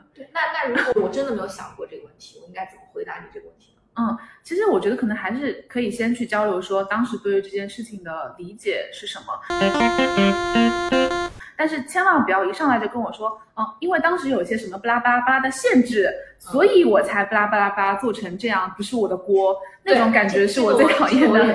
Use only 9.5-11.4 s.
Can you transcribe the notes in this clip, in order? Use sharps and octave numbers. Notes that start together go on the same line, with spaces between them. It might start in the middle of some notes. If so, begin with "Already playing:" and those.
Already playing: F4
G3
D4
A#3 F4
C4
G3
A#3
C4 F4
F4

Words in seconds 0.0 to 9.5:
对，那那如果我真的没有想过这个问题，我应该怎么回答你这个问题呢？其实我觉得可能还是可以先去交流，说当时对于这件事情的理解是什么，